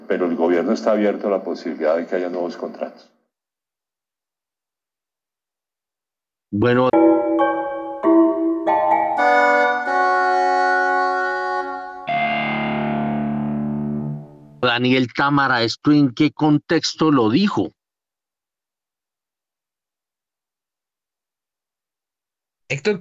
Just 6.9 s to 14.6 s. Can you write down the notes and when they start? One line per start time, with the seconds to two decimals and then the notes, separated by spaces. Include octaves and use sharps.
6.93 E4 F#4 B4 D5 G#5
7.39 C#5 G#5 C#6
8.03 E4 F4 G4 E5 C6
8.66 G#4 D#5 F5 G5 A5 C6
8.91 F5 G5 G#5
9.18 B3 D4 F#5
9.87 C#4 F#4
12.08 D2 F5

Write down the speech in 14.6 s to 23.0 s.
Daniel Támara, ¿esto en qué contexto lo dijo? Héctor,